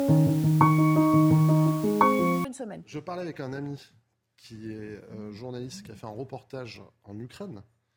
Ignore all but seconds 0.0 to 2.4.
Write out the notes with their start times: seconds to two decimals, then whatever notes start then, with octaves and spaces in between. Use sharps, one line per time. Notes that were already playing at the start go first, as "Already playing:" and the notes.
Already playing: C#4
0.08 D#3
0.26 D#3
0.43 D#3
0.60 D#3 C#6
0.78 D#4
0.96 D#4
1.13 D#3
1.30 D#3
1.49 D#4
1.66 D#4
1.83 G#3
2.01 C4 C#6
2.19 F3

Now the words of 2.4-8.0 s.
une semaine. Je parlais avec un ami qui est euh, journaliste, qui a fait un reportage en Ukraine.